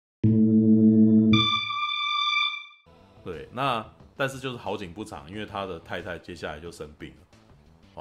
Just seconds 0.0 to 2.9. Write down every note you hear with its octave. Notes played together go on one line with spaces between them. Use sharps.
A2
D6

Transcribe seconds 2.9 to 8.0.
对，那但是就是好景不长，因为他的太太接下来就生病了。